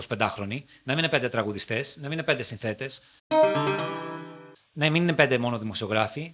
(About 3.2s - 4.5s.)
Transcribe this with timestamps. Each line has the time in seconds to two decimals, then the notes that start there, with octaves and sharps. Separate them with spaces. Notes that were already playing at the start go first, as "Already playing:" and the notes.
3.31 D#4
3.43 G3
3.55 D3
3.67 G3
3.78 E3